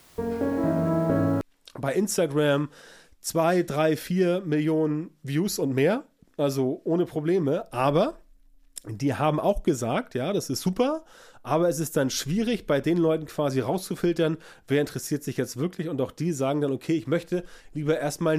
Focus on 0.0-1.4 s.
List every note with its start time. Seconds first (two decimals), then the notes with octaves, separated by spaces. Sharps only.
0.18 F#2 A#3
0.41 C#4
0.57 E4
0.64 E3 D#4
0.87 E4
1.09 G#2 C#4